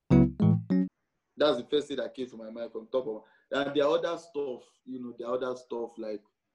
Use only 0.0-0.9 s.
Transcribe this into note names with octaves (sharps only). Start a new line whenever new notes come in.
C#2 C#3 F#3 B3 E4
A2 E3 G#3
F#3 C#4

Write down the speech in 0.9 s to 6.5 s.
That's the first thing that came to my mind from top of and the other stuff, you know, the other stuff like